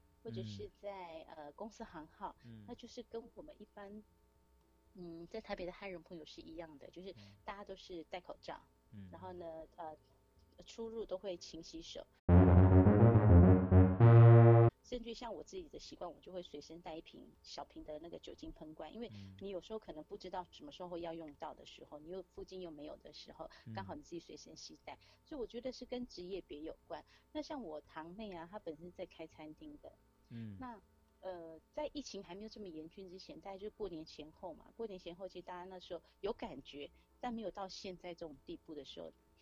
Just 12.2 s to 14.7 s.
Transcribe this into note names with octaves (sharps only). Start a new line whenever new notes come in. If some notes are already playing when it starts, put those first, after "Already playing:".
F2
F#2
F2
F#2
F#2
G#2
A#2
G#2
F2
F#2
F#2
A#2